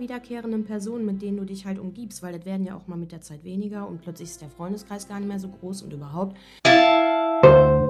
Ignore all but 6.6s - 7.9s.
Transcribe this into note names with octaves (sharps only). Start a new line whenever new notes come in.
E4 F5 A5
D2 C5